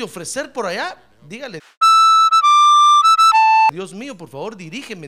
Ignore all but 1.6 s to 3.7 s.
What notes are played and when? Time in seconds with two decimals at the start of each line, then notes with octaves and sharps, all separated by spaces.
1.82 E6
2.31 E6
2.43 D6
3.03 E6
3.18 E6
3.33 A5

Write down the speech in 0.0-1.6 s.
ofrecer por allá, dígale,